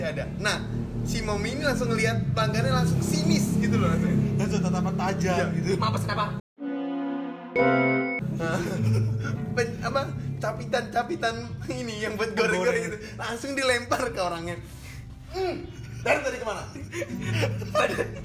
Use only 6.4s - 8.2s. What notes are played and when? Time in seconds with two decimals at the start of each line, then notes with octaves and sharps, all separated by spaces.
6.60 F3 B3 C#4
7.56 C3 A3 B3 C4 B4 F5 C#7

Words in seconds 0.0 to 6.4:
ada. Nah si Momi ini langsung ngeliat pelanggannya langsung sinis gitu loh langsung Langsung tatapan tajam Iya. gitu. Mam pesen apa?